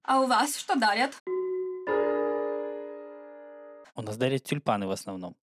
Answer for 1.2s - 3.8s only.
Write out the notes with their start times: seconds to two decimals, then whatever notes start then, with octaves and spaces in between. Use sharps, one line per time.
1.27 F#4
1.87 D4 G#4 A#4 C5 B5 A6